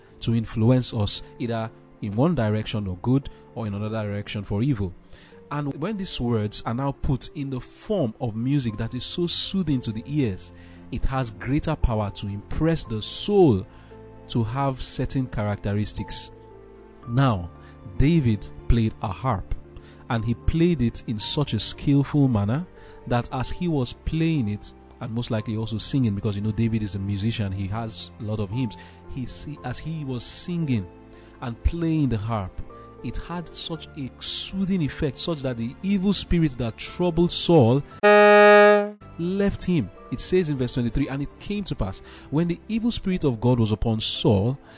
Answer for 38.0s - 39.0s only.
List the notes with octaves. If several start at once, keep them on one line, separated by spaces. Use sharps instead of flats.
G#3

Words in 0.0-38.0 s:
to influence us either in one direction or good or in another direction for evil. And when these words are now put in the form of music that is so soothing to the ears, it has greater power to impress the soul to have certain characteristics. Now, David played a harp and he played it in such a skillful manner that as he was playing it, and most likely also singing, because you know David is a musician, he has a lot of hymns. He as he was singing and playing the harp, it had such a soothing effect, such that the evil spirit that troubled Saul